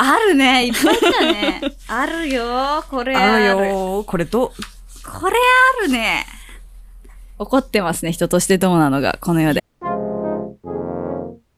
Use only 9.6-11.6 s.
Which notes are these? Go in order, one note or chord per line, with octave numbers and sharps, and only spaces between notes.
C#2 C3 F3 G#3 F4
D#4
F2 C3 D#3 A#3 G#4
C#4